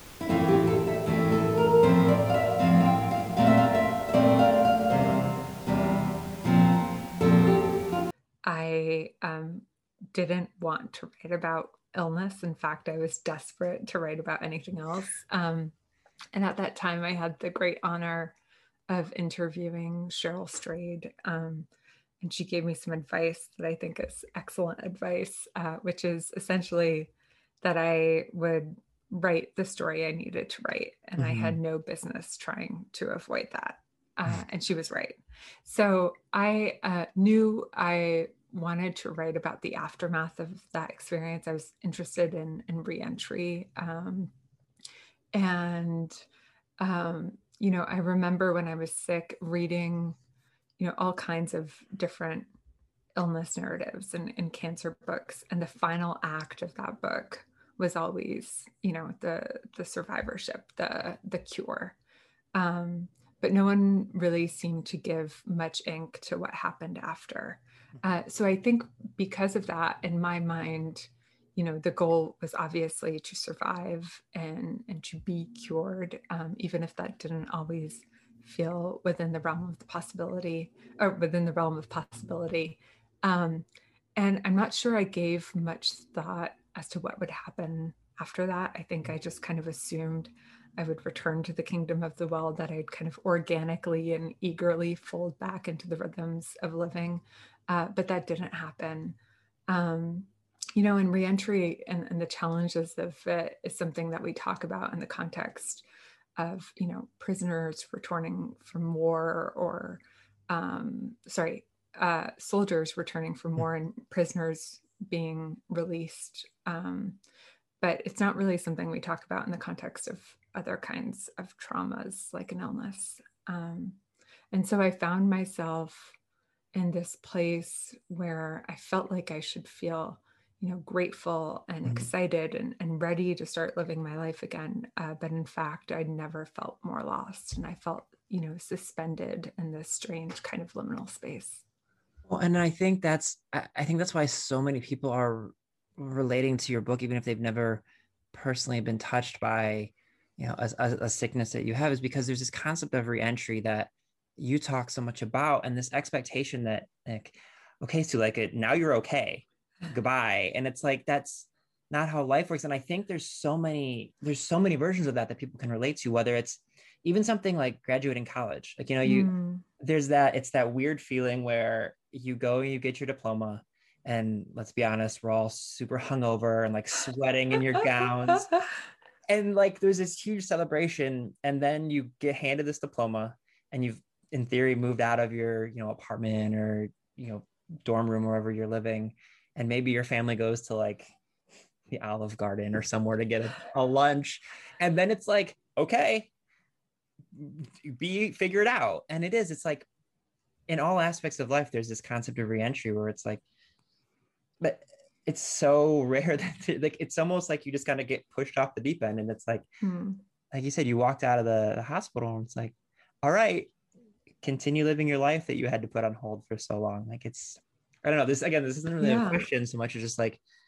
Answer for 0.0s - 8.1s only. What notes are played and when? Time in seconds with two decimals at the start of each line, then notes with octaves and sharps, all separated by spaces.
0.21 E4
0.29 A2 E3 A3 C4 F4
0.48 G4
0.67 A4
0.87 E5
1.06 A2 E3 A3 C4
1.32 A4
1.57 A#4
1.83 A2 F3 A3 C4 C5
2.08 D5
2.30 F5
2.34 E5
2.59 A2 F3 A3 C4 F5
2.81 F5
2.85 G5
3.11 F5
3.37 A#2 A3 C4 F5
3.47 E5
3.57 F5
3.75 E5
4.09 E5
4.13 A#2 A3 C4 D5
4.39 F5
4.65 F5
4.90 E2 C3 G3 C4 C5
5.67 E2 C3 G3 C4
6.44 A#2 F3 C4
7.21 A#2 F3 C4 A4
7.47 G4
7.92 F4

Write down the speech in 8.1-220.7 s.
i um, didn't want to write about illness in fact i was desperate to write about anything else um, and at that time i had the great honor of interviewing cheryl strayed um, and she gave me some advice that I think is excellent advice, uh, which is essentially that I would write the story I needed to write, and mm-hmm. I had mm-hmm. no business trying to avoid that. Uh, and she was right. So I uh, knew I wanted to write about the aftermath of that experience. I was interested in in reentry, um, and um, you know, I remember when I was sick reading you know all kinds of different illness narratives and, and cancer books and the final act of that book was always you know the the survivorship the the cure um, but no one really seemed to give much ink to what happened after uh, so i think because of that in my mind you know the goal was obviously to survive and and to be cured um, even if that didn't always feel within the realm of the possibility or within the realm of possibility. Um, and I'm not sure I gave much thought as to what would happen after that. I think I just kind of assumed I would return to the kingdom of the well, that I'd kind of organically and eagerly fold back into the rhythms of living. Uh, but that didn't happen. Um, you know, and reentry and, and the challenges of it is something that we talk about in the context of you know prisoners returning from war or um, sorry uh, soldiers returning from hmm. war and prisoners being released um, but it's not really something we talk about in the context of other kinds of traumas like an illness um, and so i found myself in this place where i felt like i should feel you know grateful and mm-hmm. excited and, and ready to start living my life again uh, but in fact i never felt more lost and i felt you know suspended in this strange kind of liminal space well and i think that's i think that's why so many people are relating to your book even if they've never personally been touched by you know a, a, a sickness that you have is because there's this concept of reentry that you talk so much about and this expectation that like okay so like it now you're okay. Goodbye. And it's like that's not how life works. And i think there's so many there's so many versions of that that people can relate to whether it's even something like graduating college. Like you know you mm. there's that it's that weird feeling where you go and you get your diploma and let's be honest we're all super hungover and like sweating in your gowns. And like there's this huge celebration and then you get handed this diploma and you've in theory moved out of your you know apartment or you know dorm room wherever you're living and maybe your family goes to like the Olive Garden or somewhere to get a, a lunch, and then it's like, okay, be figured out. And it is. It's like in all aspects of life, there's this concept of reentry where it's like, but it's so rare that like it's almost like you just kind of get pushed off the deep end, and it's like, hmm. like you said, you walked out of the, the hospital, and it's like, all right, continue living your life that you had to put on hold for so long. Like it's I don't know. This again, this isn't really yeah. a question so much as just like